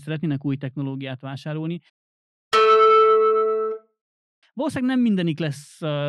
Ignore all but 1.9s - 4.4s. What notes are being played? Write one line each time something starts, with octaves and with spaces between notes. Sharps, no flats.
A3 E5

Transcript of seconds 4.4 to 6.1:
Valószínűleg nem mindenik lesz,